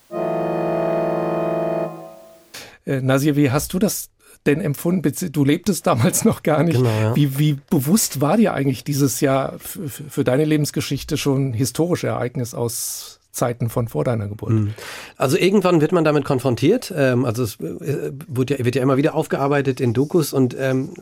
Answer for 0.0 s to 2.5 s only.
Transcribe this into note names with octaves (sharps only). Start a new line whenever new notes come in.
E3 F#3 A3 F4 D#5